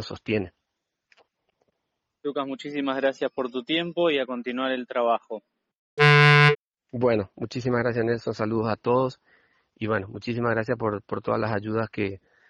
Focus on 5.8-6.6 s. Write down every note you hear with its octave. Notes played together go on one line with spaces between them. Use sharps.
D3